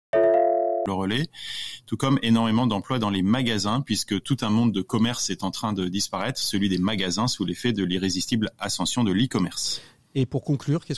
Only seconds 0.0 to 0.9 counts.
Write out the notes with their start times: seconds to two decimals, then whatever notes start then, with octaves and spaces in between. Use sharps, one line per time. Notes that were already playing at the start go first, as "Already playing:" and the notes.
0.13 F4 A4 C#5 E5
0.24 E5
0.34 F5